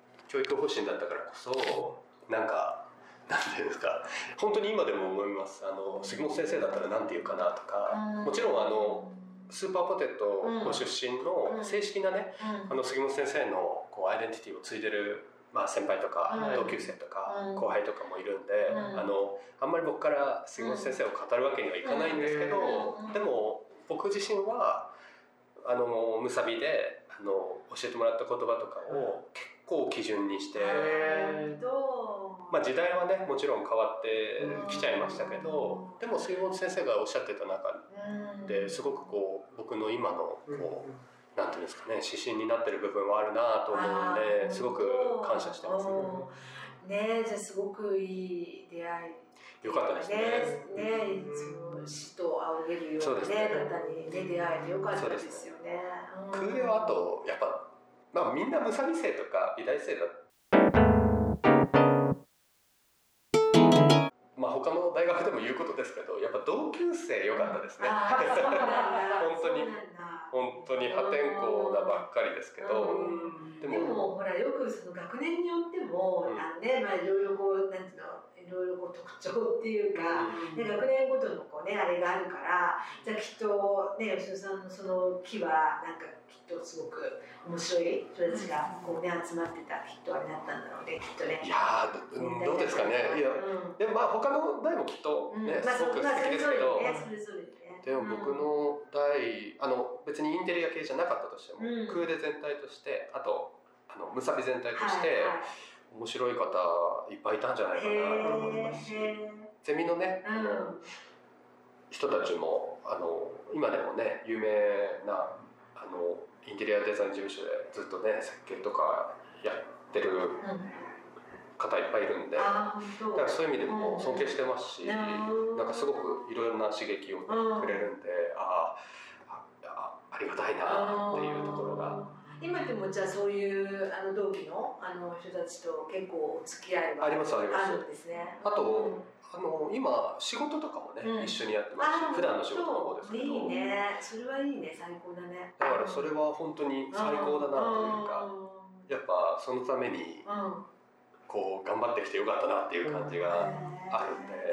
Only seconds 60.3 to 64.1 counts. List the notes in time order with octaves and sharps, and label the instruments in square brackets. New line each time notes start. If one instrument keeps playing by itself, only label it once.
[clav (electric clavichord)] G3 A3 B3 C#4 D#4 E4
D#2 G#2 A3 B3
C#3 A#3 B3 D#4 G4 A#4
C#3 B3 D4 A#4 D#5 A5
[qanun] A4
E3 G#3 B3 D#4
D3 E4
C#4 A#4 D#5 G#5